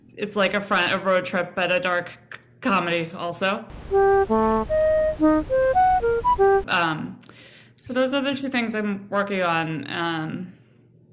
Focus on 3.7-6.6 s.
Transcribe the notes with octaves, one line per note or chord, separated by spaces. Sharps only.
G4
A3
D#5
D#4
C5
F#5
A#4
B5
G4